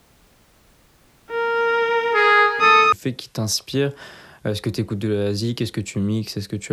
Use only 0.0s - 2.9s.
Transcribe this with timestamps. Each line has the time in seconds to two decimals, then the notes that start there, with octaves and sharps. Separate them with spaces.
1.31 A#4
2.14 G#4
2.60 A4 D#6